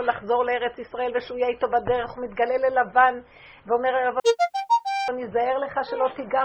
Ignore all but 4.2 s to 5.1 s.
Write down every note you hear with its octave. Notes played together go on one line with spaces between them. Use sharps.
A#4
F5
G5
A#5
G5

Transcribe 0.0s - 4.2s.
לחזור לארץ ישראל ושהוא יהיה איתו בדרך, הוא מתגלה ללבן ואומר אליו,